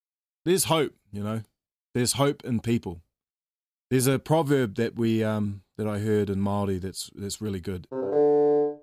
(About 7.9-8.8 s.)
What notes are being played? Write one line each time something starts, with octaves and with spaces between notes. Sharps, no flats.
C3
G2
D3